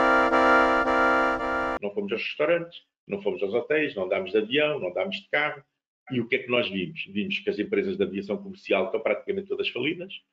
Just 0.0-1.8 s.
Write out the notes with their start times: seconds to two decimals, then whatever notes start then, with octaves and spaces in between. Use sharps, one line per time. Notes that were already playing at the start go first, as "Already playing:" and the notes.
Already playing: C4 E4 A#4 D5 F5
0.30 C4 E4 A#4 D5 F5
0.84 C4 E4 A#4 D5 F5
1.38 C4 E4 A#4 D5 F5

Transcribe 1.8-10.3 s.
Não fomos aos restaurantes, não fomos aos hotéis, não andámos de avião, não andámos de carro. E o que é que nós vimos? Vimos que as empresas de aviação comercial estão praticamente todas falidas,